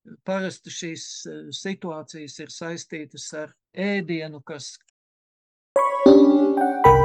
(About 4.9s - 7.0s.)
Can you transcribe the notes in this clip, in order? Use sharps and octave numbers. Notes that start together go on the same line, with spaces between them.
C#5 B5 C#6
C#4 D4 G4
F#5 G5
G1 C2 A#4 G5 B5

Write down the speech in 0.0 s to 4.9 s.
parasti šīs eh, situācijas ir saistītas ar ēdienu, kas